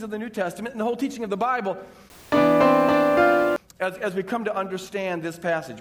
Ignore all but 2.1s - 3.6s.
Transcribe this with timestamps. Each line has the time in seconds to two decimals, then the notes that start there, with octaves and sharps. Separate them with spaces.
2.32 E3 B3 D4 D5
2.60 C4 C5
2.89 D4 D5
3.17 F4 F5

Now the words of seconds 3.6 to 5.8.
as, as we come to understand this passage.